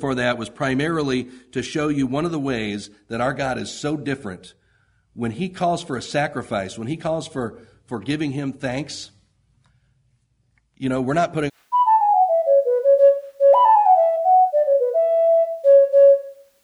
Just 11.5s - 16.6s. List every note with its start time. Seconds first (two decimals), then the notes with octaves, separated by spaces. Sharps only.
11.72 B5
11.86 A5
12.00 G#5
12.13 F#5
12.28 E5
12.46 C#5
12.65 B4
12.84 C#5
12.98 C#5
13.40 C#5
13.54 B5
13.65 A5
13.75 G#5
13.86 F#5
13.96 E5
14.24 F#5
14.53 D5
14.66 C#5
14.80 B4
14.94 E5
15.64 C#5
15.92 C#5